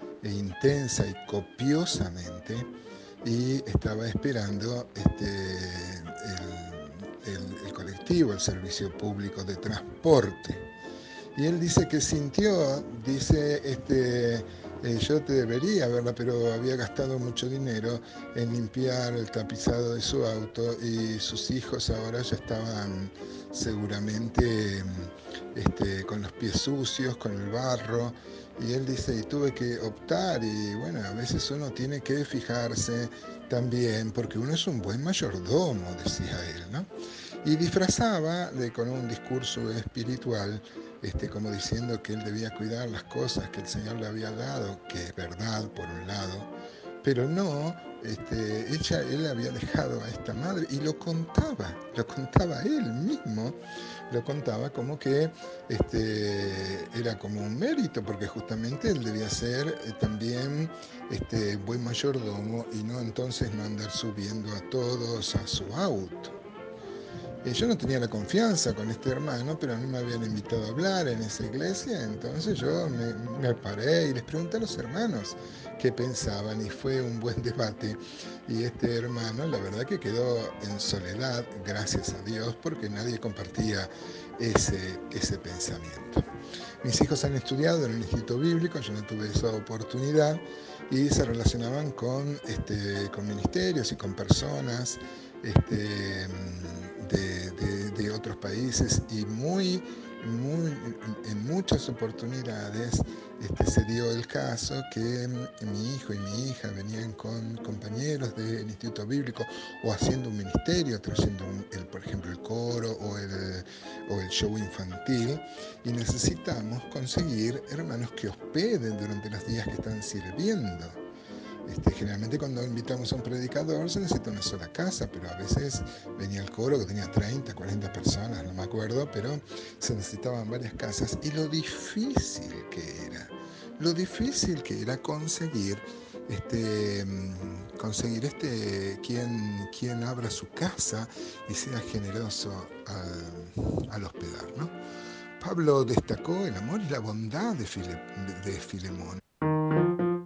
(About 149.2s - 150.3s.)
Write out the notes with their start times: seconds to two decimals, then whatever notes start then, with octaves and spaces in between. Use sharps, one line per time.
149.42 D#3
149.71 D#3
149.76 F3
149.99 F3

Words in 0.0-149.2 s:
e intensa y copiosamente y estaba esperando este, el, el colectivo, el servicio público de transporte. Y él dice que sintió, dice, este, eh, yo te debería verla, pero había gastado mucho dinero en limpiar el tapizado de su auto y sus hijos ahora ya estaban seguramente este, con los pies sucios, con el barro. Y él dice, y tuve que optar, y bueno, a veces uno tiene que fijarse también, porque uno es un buen mayordomo, decía él, ¿no? Y disfrazaba de, con un discurso espiritual, este, como diciendo que él debía cuidar las cosas que el Señor le había dado, que es verdad por un lado, pero no, este, ella, él había dejado a esta madre y lo contaba, lo contaba él mismo, lo contaba como que este, era como un mérito, porque justamente él debía ser eh, también este, buen mayordomo y no entonces no andar subiendo a todos a su auto. Yo no tenía la confianza con este hermano, pero a mí me habían invitado a hablar en esa iglesia, entonces yo me, paré y les pregunté a los hermanos qué pensaban y fue un buen debate. Y este hermano, la verdad que quedó en soledad, gracias a Dios, porque nadie compartía ese, ese pensamiento. Mis hijos han estudiado en el Instituto Bíblico, yo no tuve esa oportunidad y se relacionaban con, este, con ministerios y con personas este, de, otros países y muy, en muchas oportunidades este, se dio el caso que mi hijo y mi hija venían con compañeros del Instituto Bíblico o haciendo un ministerio, trayendo, el, por ejemplo, el coro o el, o el show infantil y necesitamos conseguir hermanos que hospeden durante los días que están sirviendo este, generalmente cuando invitamos a un predicador se necesita una sola casa, pero a veces venía el coro que tenía 30, 40 personas, no me acuerdo, pero se necesitaban varias casas y lo difícil que era, lo difícil que era conseguir este, conseguir este, quien, quien abra su casa y sea generoso al, al hospedar. ¿no? Pablo destacó el amor y la bondad de, Filemón.